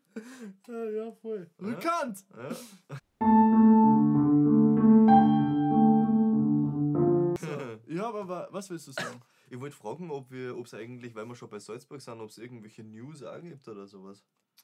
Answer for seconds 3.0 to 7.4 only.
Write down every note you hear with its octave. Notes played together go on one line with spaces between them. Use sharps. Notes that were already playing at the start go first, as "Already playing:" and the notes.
A3 A5
A3
D3
D3
A3
A3
D3 G5
D3
A3
A3
D3
D3
F3